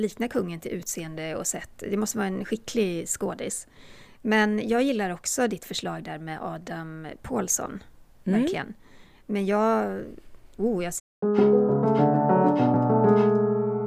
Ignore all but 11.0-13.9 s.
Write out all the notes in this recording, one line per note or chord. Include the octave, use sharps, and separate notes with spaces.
G#3
C#2
B3
C#3
A3
D3
D4
F#3
D4
B2
B2
A3
G#3